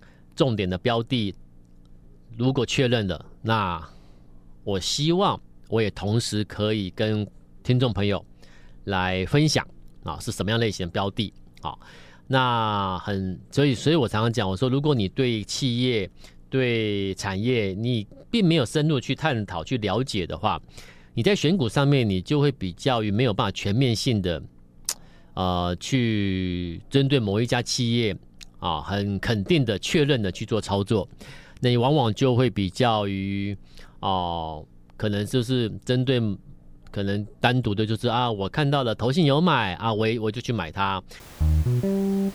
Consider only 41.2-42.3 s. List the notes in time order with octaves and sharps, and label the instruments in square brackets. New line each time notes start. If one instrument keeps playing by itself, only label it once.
[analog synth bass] D#2
B2
G3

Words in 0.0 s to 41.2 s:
重点的标的，如果确认了，那我希望我也同时可以跟听众朋友来分享啊，是什么样类型的标的啊？那很，所以，所以我常常讲，我说，如果你对企业、对产业，你并没有深入去探讨、去了解的话，你在选股上面，你就会比较于没有办法全面性的，呃，去针对某一家企业啊，很肯定的、确认的去做操作。那你往往就会比较于哦、可能就是针对可能单独的，就是啊，我看到了投信有买啊，我我就去买它；